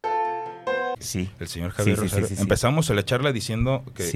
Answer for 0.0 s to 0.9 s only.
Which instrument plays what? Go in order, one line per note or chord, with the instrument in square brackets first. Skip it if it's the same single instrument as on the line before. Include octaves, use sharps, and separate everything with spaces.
[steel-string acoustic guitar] F4 [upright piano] A4
[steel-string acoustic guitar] C3
F3
[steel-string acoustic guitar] B3 [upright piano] C5